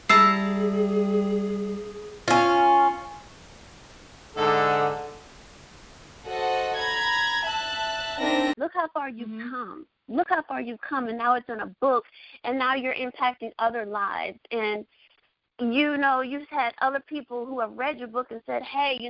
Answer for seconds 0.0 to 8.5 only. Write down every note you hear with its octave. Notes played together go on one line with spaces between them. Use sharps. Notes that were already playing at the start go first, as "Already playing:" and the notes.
G3 E4 G#4 A5 A#5 E6 C7
C#4 F4
G#2 D3 A4
F#4 A4 C5 D#5 F#5
A#5 B5 G#6
E5 A5 F#6
C4 D4 D#4 A#4 E5 A#6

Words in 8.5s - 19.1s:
Look how far you've mm-hmm. come. Look how far you've come, and now it's in a book, and now you're impacting other lives. And you know, you've had other people who have read your book and said, "Hey, you